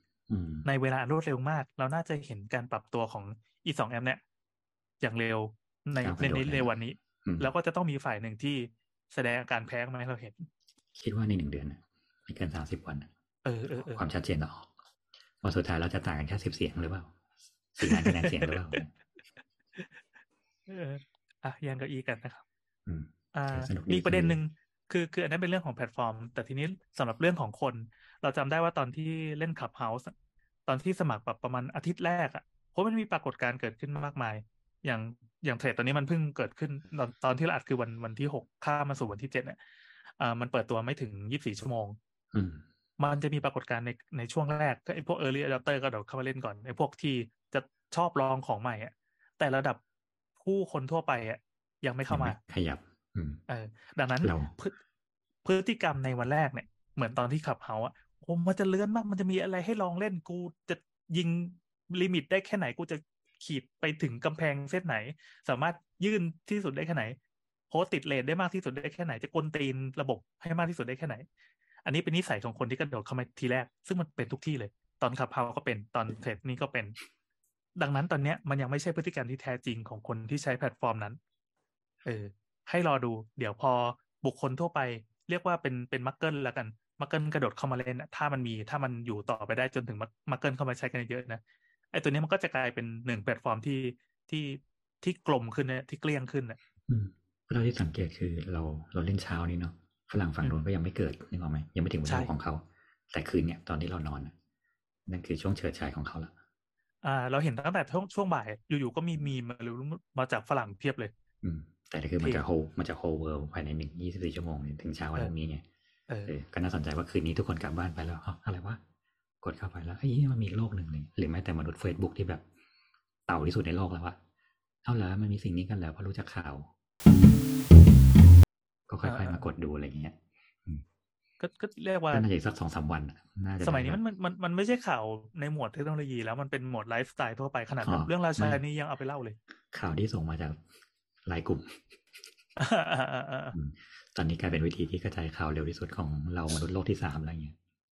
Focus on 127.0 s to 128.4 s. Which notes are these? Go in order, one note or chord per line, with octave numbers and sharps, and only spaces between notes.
F#2
D3 C4
E2 C3
C2
F2 C#3